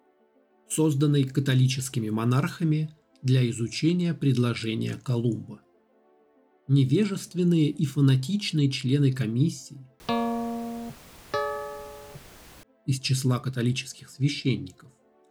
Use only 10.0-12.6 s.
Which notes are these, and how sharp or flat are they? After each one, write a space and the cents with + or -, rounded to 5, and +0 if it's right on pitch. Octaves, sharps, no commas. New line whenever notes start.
A#3 +0 C#5 +35
G#4 +30 D5 -30